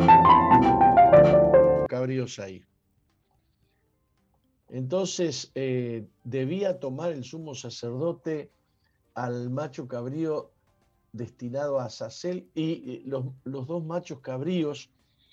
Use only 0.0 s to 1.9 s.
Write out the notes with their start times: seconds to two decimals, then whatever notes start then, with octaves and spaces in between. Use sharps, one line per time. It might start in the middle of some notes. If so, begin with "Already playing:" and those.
Already playing: F2 E3
0.08 A5
0.25 C6
0.29 B5
0.51 C2 B2 A5
0.66 G5
0.81 G5
0.97 F5
1.12 D2 D3 F3 D5
1.33 D5
1.54 C5